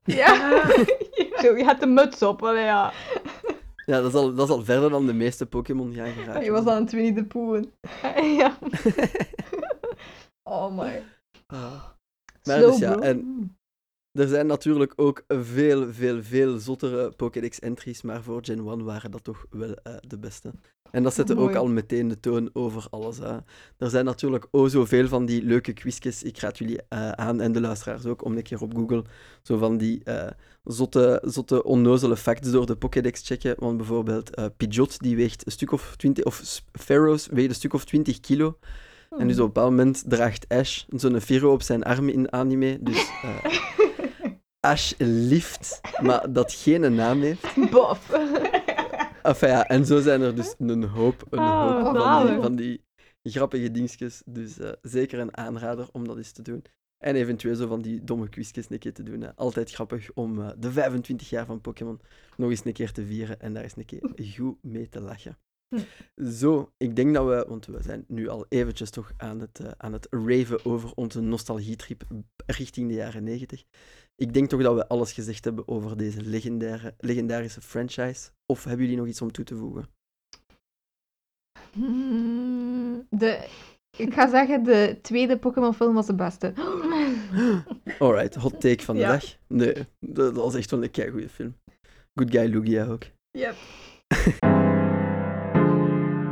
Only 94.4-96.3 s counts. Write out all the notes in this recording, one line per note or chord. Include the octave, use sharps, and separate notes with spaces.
G2 E3 G#3 C4
D3 F3 G#3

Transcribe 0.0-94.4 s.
Ja. Zo, je hebt de muts op, wel ja. Ja, dat is al, dat is al verder dan de meeste Pokémon gaan geraken. Je was aan het Winnie de Pooh. ja. Oh my. Ah. Maar Slow, dus ja, bro. en er zijn natuurlijk ook veel, veel, veel zottere Pokédex-entries, maar voor Gen 1 waren dat toch wel eh, de beste. En dat zette ook al meteen de toon over alles. hè. Er zijn natuurlijk o zoveel van die leuke quizjes. Ik raad jullie eh, aan, en de luisteraars ook, om een keer op Google zo van die eh, zotte, zotte, onnozele facts door de Pokédex checken. Want bijvoorbeeld Pidgeot, die weegt een stuk of 20, of Pharaohs weegt een stuk of 20 kilo. En dus op een bepaald moment draagt Ash zo'n Firo op zijn arm in anime. Dus Ash lift, maar dat geen naam heeft. Bof. Enfin ja, en zo zijn er dus een hoop, een Ah, hoop van, die, zalig. van die grappige dingetjes. Dus eh, zeker een aanrader om dat eens te doen. En eventueel zo van die domme quizjes een keer te doen. hè. Altijd grappig om eh, de 25 jaar van Pokémon nog eens een keer te vieren en daar eens een keer goed mee te lachen. Zo, ik denk dat we, want we zijn nu al eventjes toch aan het, eh, aan het raven over onze nostalgietrip richting de jaren 90. Ik denk toch dat we alles gezegd hebben over deze legendaire, legendarische franchise. Of hebben jullie nog iets om toe te voegen? Hmm, De, ik ga zeggen, de tweede Pokémon film was de beste. Alright, hot take van de Ja. dag. Nee, dat, dat was echt wel een goede film. Good guy Lugia ook. Yep.